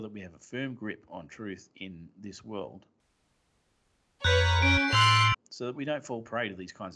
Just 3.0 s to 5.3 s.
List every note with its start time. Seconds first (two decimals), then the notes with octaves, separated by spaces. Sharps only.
4.24 F2 B4 C#5 A#5 F#6 G6 B6
4.62 C#4 D7
4.93 A2 C6 E6 F#6 G6 C7 F7